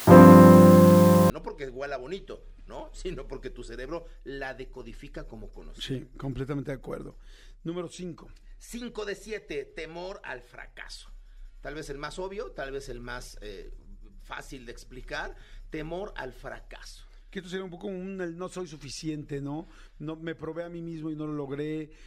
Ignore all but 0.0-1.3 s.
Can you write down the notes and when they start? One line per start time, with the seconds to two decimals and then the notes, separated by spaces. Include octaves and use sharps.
0.07 G2 F3 C4